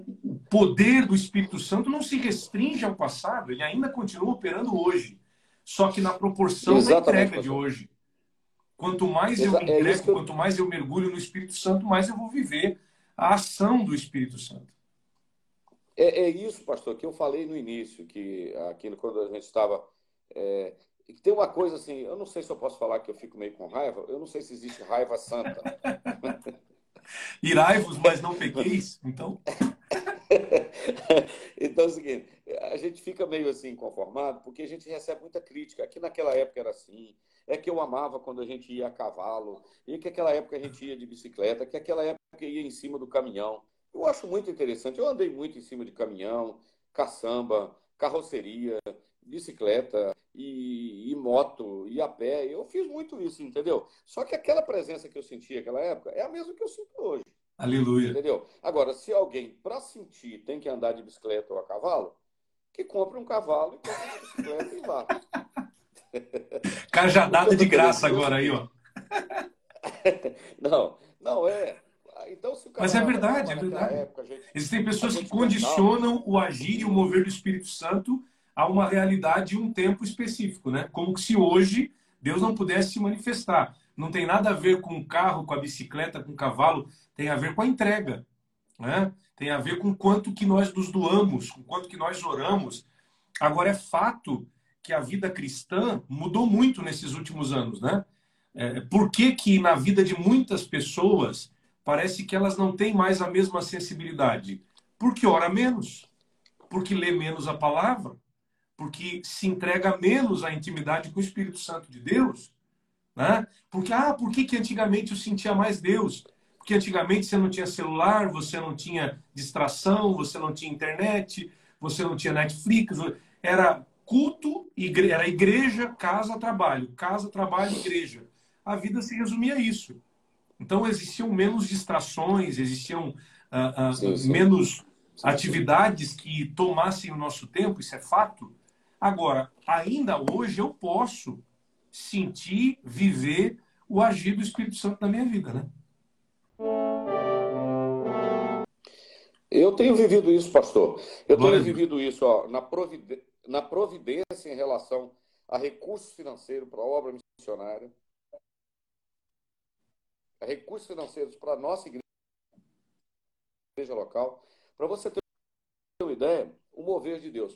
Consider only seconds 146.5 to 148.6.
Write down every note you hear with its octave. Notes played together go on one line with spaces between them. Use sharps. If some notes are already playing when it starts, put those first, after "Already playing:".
A3 C#4 A4
D#2 C3 A3 G4 D5
C3
B2 G3 A3 A#3 A4